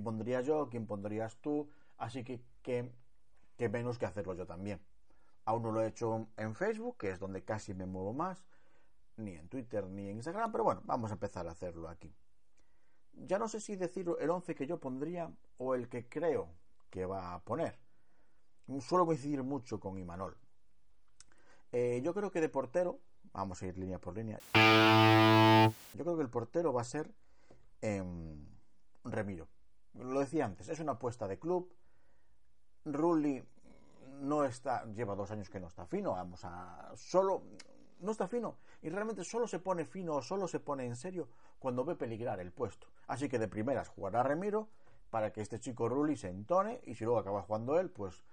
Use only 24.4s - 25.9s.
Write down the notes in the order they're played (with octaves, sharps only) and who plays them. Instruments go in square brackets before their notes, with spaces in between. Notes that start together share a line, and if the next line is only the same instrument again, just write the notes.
[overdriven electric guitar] A2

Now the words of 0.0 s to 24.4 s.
pondría yo? ¿Quién pondrías tú? Así que, que menos que hacerlo yo también. Aún no lo he hecho en Facebook, que es donde casi me muevo más, ni en Twitter ni en Instagram, pero bueno, vamos a empezar a hacerlo aquí. Ya no sé si decir el 11 que yo pondría o el que creo que va a poner. Suelo coincidir mucho con Imanol. Eh, yo creo que de portero, vamos a ir línea por línea,